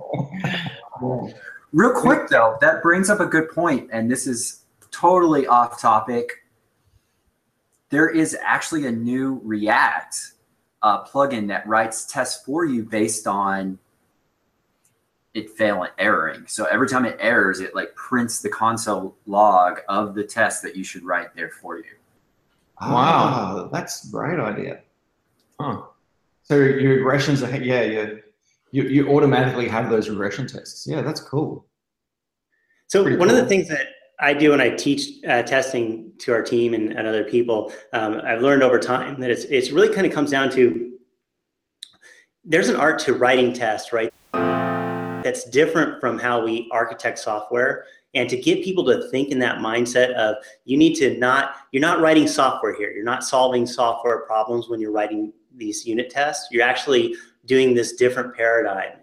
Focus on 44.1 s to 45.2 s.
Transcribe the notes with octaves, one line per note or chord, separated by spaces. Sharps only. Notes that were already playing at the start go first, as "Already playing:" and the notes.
A#2 F3 A3 C4 D#6